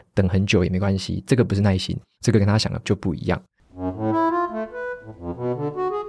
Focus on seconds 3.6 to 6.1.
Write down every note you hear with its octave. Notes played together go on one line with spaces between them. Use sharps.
F#2
A2
E4
F4
A3
B4
A2
F2
B2
D3
F#4
G#4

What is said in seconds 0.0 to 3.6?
等很久也没关系，这个不是耐心，这个跟他想的就不一样，